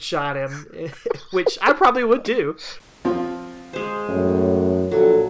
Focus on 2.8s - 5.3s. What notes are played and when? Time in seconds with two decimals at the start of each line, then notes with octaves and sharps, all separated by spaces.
3.05 F3 C4 F4
3.73 G#3 C5
4.09 F#2 A2
4.91 A#1 F#3 A4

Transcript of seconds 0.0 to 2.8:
shot him, which I probably would do.